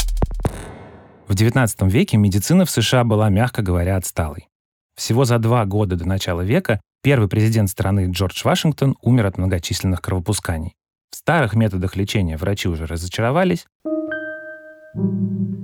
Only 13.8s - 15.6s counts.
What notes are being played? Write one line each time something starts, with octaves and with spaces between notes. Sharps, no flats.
D#4 E4 D#5
D#5 G6
A2 E3 F#3 G3